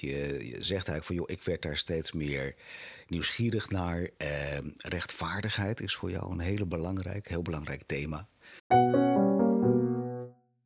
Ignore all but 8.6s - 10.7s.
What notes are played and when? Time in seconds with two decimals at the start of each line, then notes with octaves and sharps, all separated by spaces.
8.70 B2 F#5
8.94 C#4
9.16 G3
9.39 A#3
9.62 B2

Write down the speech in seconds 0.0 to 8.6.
Je, je zegt eigenlijk van, joh, ik werd daar steeds meer nieuwsgierig naar. Um, rechtvaardigheid is voor jou een hele belangrijk, heel belangrijk thema.